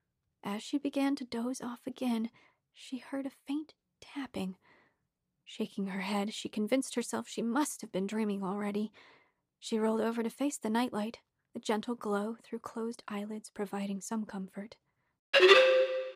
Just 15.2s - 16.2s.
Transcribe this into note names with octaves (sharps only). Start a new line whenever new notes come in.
C#5
F#4
G4
C5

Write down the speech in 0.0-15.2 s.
As she began to doze off again, she heard a faint tapping. Shaking her head, she convinced herself she must have been dreaming already. She rolled over to face the nightlight, the gentle glow through closed eyelids providing some comfort.